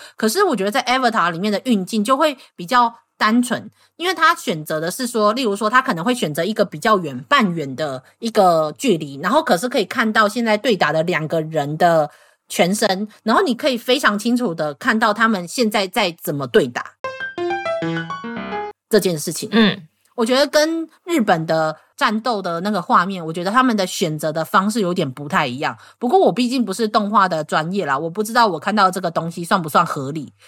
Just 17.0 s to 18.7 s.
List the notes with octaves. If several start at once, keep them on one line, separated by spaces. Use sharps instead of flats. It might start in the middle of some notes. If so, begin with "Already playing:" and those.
C5
G6
F4
G5
E5
E3
F#6
C#6
A#3
C2
G#4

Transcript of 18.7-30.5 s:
这件事情。嗯。我觉得跟日本的战斗的那个画面，我觉得他们的选择的方式有点不太一样。不过我毕竟不是动画的专业啦，我不知道我看到这个东西算不算合理。